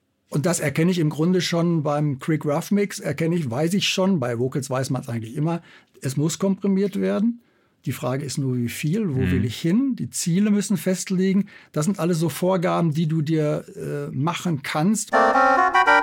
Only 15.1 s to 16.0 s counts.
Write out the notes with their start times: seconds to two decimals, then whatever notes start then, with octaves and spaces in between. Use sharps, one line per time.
15.13 A3 A#3 C4 D5
15.34 C4 C#4
15.57 F4 F#4
15.74 F#4 G5 B5
15.87 D4 A#4 G5 B5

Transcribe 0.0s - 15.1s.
und das erkenne ich im Grunde schon beim Quick Rough Mix, erkenne ich, weiß ich schon, bei Vocals weiß man es eigentlich immer, es muss komprimiert werden. Die Frage ist nur, wie viel, wo mhm. will ich hin? Die Ziele müssen festlegen. Das sind alles so Vorgaben, die du dir äh, machen kannst